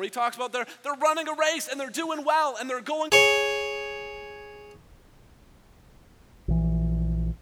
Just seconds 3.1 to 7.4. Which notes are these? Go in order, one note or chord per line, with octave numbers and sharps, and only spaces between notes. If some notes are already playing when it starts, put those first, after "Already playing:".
G#4 C#5
A#1 E3